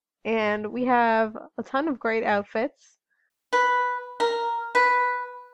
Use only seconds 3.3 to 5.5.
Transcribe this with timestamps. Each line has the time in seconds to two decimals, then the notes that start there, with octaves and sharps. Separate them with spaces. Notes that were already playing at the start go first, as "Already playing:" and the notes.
3.53 B4
4.20 A#4
4.75 B4